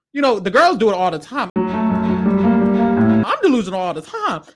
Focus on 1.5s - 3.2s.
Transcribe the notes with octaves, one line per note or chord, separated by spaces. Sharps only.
F#3
A3
F#2
F#3
G3
A#3
G3
A#3
A2